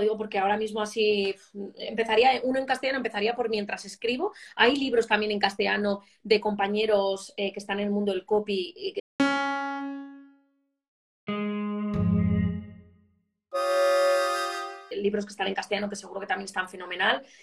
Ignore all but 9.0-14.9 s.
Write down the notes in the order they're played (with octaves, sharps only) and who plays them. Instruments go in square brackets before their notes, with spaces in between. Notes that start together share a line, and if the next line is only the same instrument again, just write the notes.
[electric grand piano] C#4
[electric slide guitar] G#3
[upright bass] G#1 F2
[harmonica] F4 G4 D#6 [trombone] C#5